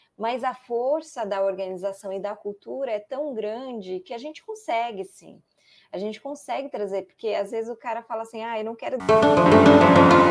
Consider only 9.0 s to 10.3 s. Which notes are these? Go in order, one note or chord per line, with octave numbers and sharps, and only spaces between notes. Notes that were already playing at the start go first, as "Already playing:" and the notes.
Already playing: F#2
A3
D4
F3
G2
F#2 A3
G2 D4
F#2 F3
F2 F3
F4